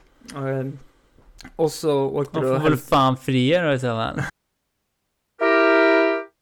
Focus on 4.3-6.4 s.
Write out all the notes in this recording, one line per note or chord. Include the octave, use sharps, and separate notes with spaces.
E4 G4 A#4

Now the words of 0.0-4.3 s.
Nej. Eh, Och så åkte Man du får och väl fan fria dig så väl.